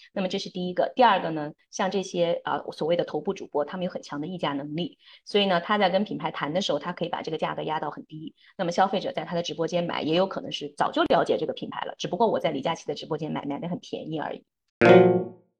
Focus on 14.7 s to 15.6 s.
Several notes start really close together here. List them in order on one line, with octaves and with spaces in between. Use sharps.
A#2 F3 F#3